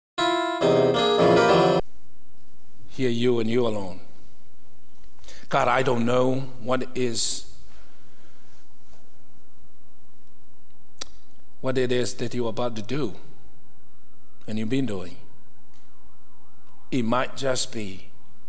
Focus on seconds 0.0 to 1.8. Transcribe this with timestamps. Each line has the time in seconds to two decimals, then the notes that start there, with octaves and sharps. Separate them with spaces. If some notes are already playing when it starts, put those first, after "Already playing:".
0.18 E4 F4
0.61 E2 C3 D#4
0.94 A#3 D4 G#4
1.18 F2 A#2 C#3 E3
1.36 A#3 G4 A#4 B4
1.48 F2 D3 E3 F#3 G3